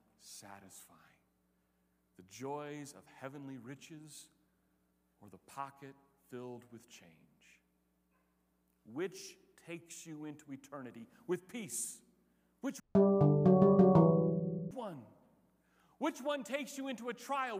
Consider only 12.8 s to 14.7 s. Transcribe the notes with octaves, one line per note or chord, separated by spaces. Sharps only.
G3
D3
F#3
G3
F#3
E3